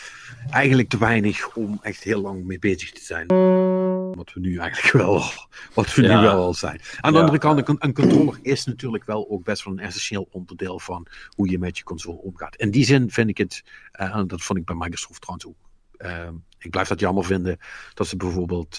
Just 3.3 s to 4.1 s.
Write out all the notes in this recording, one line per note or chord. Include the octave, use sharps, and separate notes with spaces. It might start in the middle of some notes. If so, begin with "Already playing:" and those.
Already playing: F#3